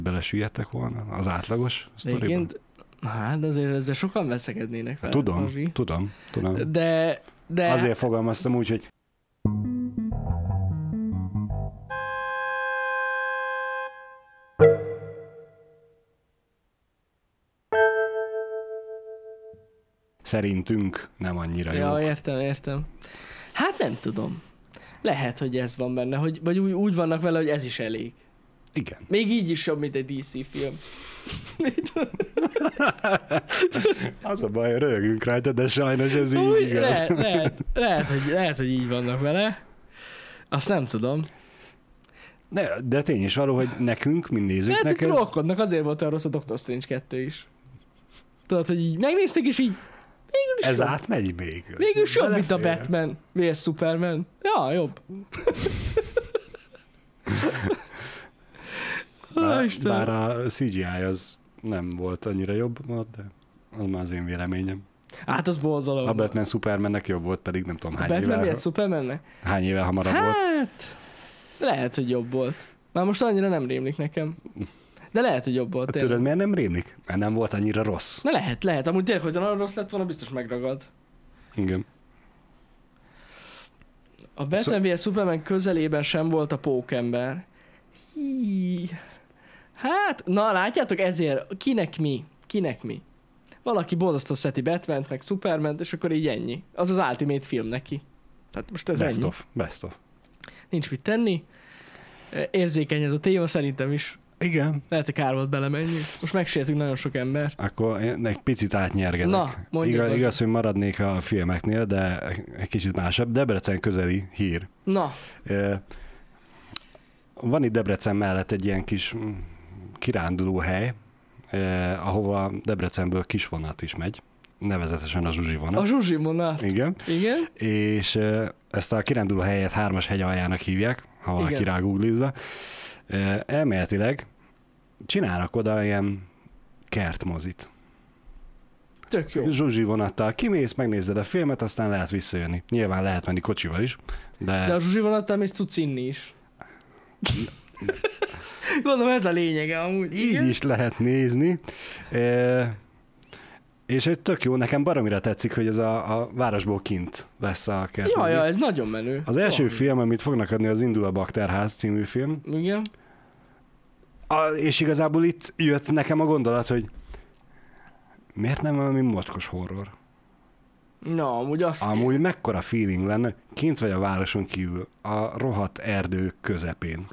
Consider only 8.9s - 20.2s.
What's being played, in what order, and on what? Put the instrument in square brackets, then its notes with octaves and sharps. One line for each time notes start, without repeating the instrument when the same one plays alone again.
[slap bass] G#2
B3
A3
D1
E2
F#2
D#3
A3
F#2
G#2
G1
[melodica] C5 G#5
[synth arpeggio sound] G#2 D#3 A#4 C#5 E5
[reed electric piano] A4 E5 G6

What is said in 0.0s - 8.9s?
belesüllyedtek volna az átlagos sztoriban? Egyébként, hát azért ezzel sokan veszekednének fel. Tudom, tudom, tudom. De, de... Azért fogalmaztam úgy, hogy